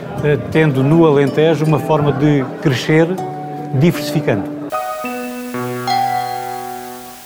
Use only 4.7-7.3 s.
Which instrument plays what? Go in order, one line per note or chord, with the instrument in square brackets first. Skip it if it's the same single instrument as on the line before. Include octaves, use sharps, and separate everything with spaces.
[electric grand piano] D#5 F#5 D#6
B3 E7
B2
[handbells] F#5 G5